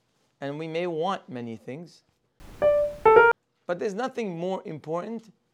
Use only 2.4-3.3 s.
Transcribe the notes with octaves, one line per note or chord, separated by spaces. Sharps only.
D5
A4
A#4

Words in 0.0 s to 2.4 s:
and we may want many things,